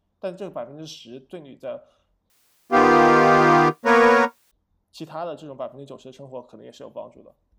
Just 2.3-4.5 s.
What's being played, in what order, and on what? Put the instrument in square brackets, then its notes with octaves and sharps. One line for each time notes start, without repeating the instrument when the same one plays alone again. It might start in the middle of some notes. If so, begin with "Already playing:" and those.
[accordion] D#3 B3 F4 G4
A#3 B3 A#4 B4 C#5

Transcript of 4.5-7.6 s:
其他的这种百分之九十的生活可能也是有帮助的。